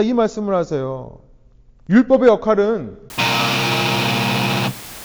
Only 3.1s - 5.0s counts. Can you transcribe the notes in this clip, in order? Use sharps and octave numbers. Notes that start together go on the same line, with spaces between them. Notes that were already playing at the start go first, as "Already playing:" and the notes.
C2 A#2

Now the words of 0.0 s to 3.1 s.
이 말씀을 하세요. 율법의 역할은